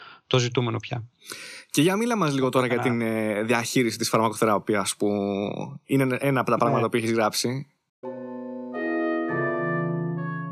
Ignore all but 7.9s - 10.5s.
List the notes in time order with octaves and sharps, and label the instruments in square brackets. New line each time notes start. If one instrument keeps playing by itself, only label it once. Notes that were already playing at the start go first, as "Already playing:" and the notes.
[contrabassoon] B2 [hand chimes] C5 A5
[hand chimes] E4 G#4 F5 [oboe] D#5
[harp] C#3 E3 [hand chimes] F4 A4 A5 [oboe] D5
[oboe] C#5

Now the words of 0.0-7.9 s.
το ζητούμενο πια. Και για μίλα μας λίγο τώρα για την ε, διαχείριση της φαρμακοθεραπείας που είναι ένα από τα πράγματα ναι. που έχεις γράψει.